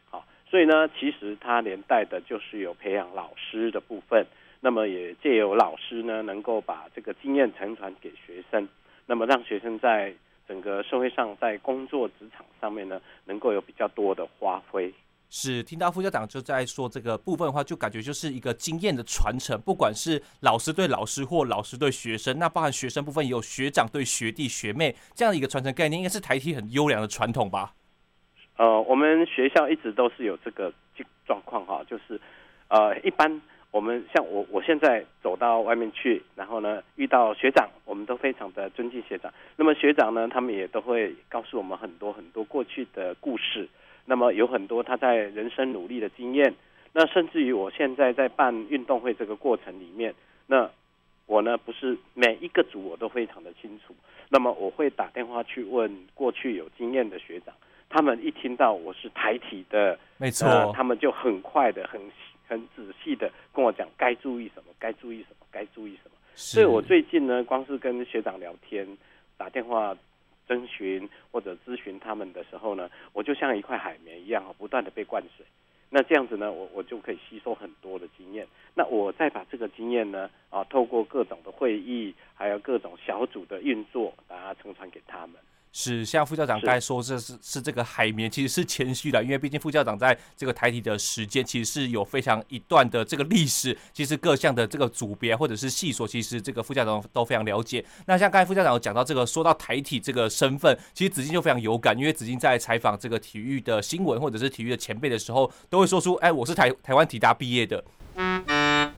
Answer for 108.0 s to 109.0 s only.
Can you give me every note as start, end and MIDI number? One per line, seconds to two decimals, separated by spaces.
108.17 108.36 54
108.48 108.83 50
108.48 108.83 62
108.48 108.83 74
108.48 108.83 94